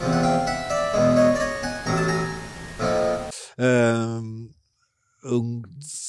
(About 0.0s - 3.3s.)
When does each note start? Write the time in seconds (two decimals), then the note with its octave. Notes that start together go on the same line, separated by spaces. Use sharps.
0.01 E2 C3 F3
0.13 F#5
0.23 F5 G5
0.47 E5 F#5
0.70 D5 E5
0.93 E2 B2 G#3
1.16 C#5 D#5
1.35 D5
1.40 C#5 D#5
1.63 F#5 G#5
1.86 A1 A2 F#3 A#5
1.97 A5
2.08 G#5 A#5
2.80 A2 F3 A#3 D#4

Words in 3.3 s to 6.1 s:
ähm, irgend